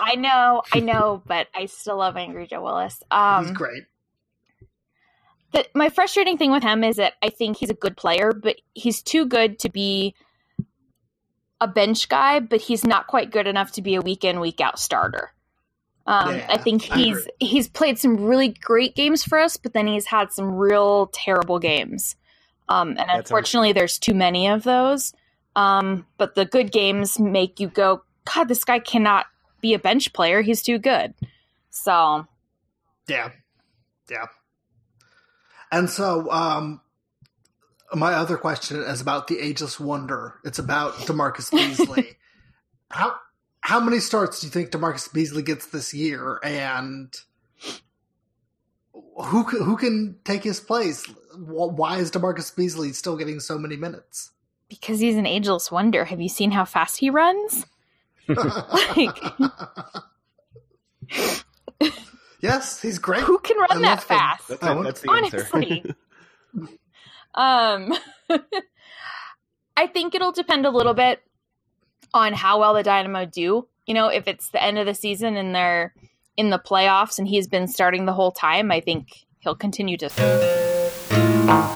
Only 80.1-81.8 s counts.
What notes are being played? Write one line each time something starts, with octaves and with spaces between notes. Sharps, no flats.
B2 G#3 C5
F3
A2 G#3 E4 F4
G#2 D#3